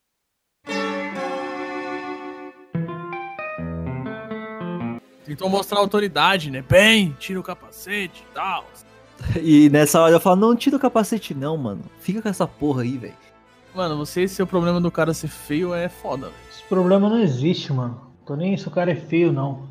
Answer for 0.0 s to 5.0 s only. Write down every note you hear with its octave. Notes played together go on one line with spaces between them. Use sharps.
G3 C#4 D4 A4 C#5
C4 D4 F#4
E3
F4
G5
D#5
E2
C3
A3
A3
F3
A#2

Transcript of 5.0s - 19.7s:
Tentou mostrar autoridade, né? Bem, tira o capacete e tal. E nessa hora eu falo, não tira o capacete não, mano. Fica com essa porra aí, velho. Mano, você se o problema do cara ser feio é foda, velho. Esse problema não existe, mano. Tô nem se o cara é feio, não.